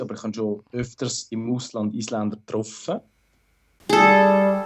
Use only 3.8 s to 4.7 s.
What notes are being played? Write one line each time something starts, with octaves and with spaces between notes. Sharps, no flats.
G3 G#4 A4